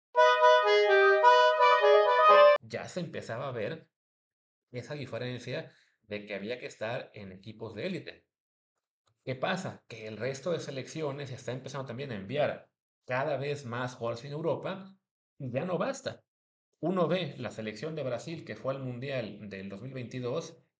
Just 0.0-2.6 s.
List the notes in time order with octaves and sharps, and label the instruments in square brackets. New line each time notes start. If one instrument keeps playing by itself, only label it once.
[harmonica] B4 [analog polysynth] D#5
[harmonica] B4
G#4
G4
B4
[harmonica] B4 [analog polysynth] D5
[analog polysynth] D#5
[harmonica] G#4 [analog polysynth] D5
[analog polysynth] D#5
[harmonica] B4 [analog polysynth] D5
[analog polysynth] D#5
[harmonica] G#4 C5 [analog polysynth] D5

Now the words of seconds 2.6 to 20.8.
Ya se empezaba a ver esa diferencia de que había que estar en equipos de élite. ¿Qué pasa? Que el resto de selecciones está empezando también a enviar cada vez más jugadores en Europa y ya no basta. Uno ve la selección de Brasil que fue al Mundial del 2022